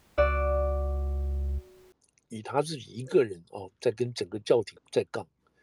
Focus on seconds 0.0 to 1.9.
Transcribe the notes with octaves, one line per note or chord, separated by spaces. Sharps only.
C#2 F#4 D5 E6